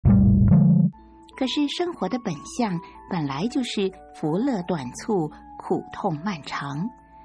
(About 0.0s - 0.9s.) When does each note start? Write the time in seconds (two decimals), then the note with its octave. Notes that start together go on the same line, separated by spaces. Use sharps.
0.05 F1 A#1 A2 G3
0.51 D3 F3 G3 G#3